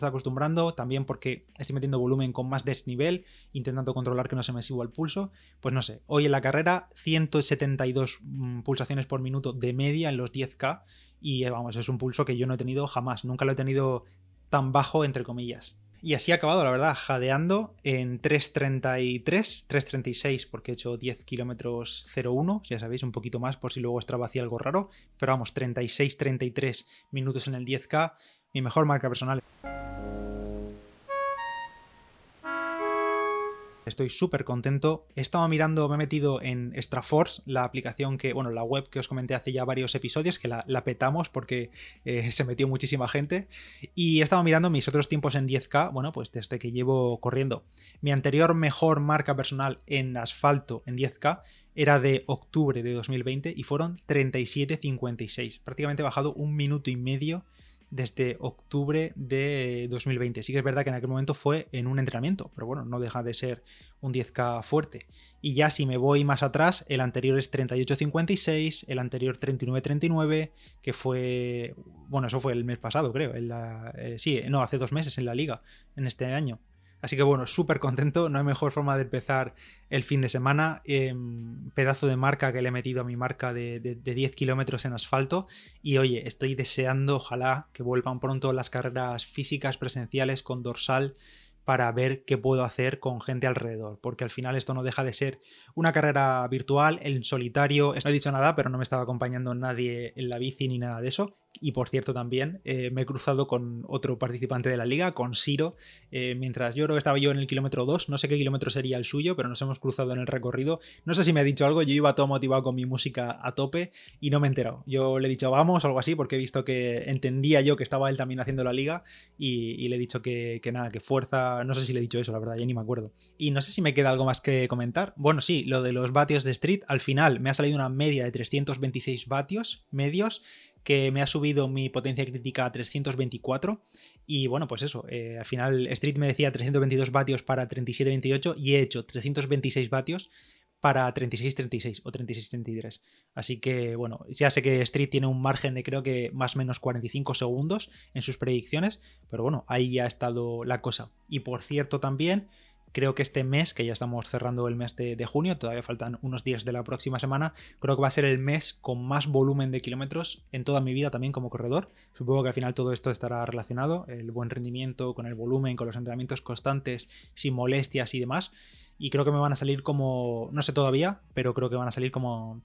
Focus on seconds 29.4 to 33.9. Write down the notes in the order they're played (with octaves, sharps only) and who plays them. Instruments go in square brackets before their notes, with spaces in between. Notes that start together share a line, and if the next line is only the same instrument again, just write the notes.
[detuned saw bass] G1 [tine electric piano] C#4 F5
[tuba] G#2
[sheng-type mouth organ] C#5
A#5
[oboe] C#4 [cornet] E4
[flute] G#4 [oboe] C#6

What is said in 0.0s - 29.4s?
está acostumbrando, también porque estoy metiendo volumen con más desnivel, intentando controlar que no se me suba el pulso. Pues no sé, hoy en la carrera 172 mm, pulsaciones por minuto de media en los 10K y eh, vamos, es un pulso que yo no he tenido jamás, nunca lo he tenido tan bajo entre comillas. Y así ha acabado, la verdad, jadeando en 3.33, 3.36 porque he hecho 10 kilómetros 0.1, ya sabéis, un poquito más por si luego Strava hacía algo raro, pero vamos, 36-33 minutos en el 10K, mi mejor marca personal,